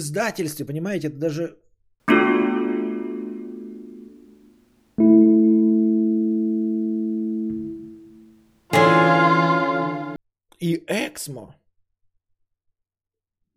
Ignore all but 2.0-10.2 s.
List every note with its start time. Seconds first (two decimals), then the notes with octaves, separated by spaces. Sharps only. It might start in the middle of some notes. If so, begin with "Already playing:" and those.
2.08 A3 B3 D4 F4 F#4 A4
4.98 A3 E4
8.73 D3 E3 C#4 F4 G#4 G#5 C6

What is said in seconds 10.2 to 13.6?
и Эксмо.